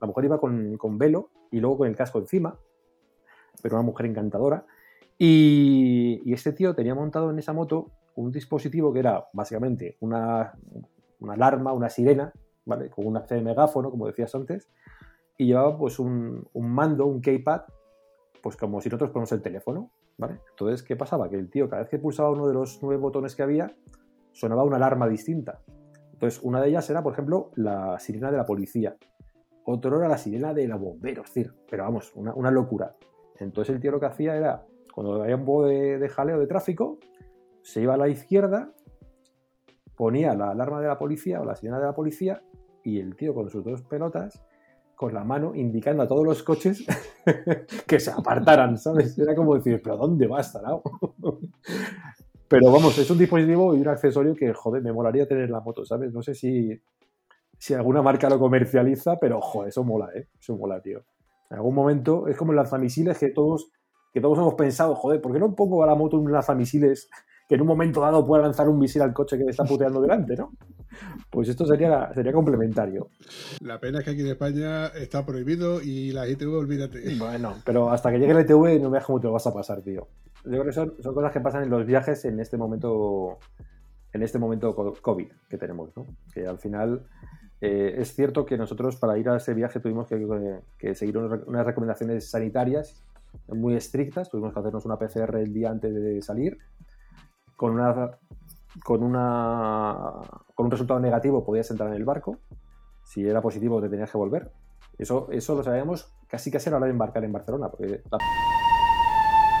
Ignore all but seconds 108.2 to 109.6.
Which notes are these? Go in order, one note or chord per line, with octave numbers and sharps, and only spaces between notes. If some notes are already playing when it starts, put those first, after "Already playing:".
Already playing: A#5
A5